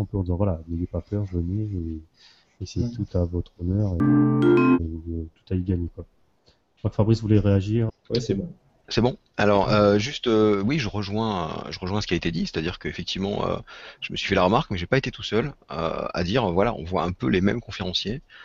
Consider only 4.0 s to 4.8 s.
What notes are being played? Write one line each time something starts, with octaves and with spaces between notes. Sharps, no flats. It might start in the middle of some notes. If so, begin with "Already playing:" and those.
Already playing: C3 A3 D4
F4
C4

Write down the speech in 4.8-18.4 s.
euh, tout à y gagner quoi. Je crois que Fabrice voulait réagir. Oui, c'est bon. C'est bon. Alors euh, juste, euh, oui, je rejoins, je rejoins ce qui a été dit, c'est-à-dire qu'effectivement, euh, je me suis fait la remarque, mais j'ai pas été tout seul euh, à dire, voilà, on voit un peu les mêmes conférenciers.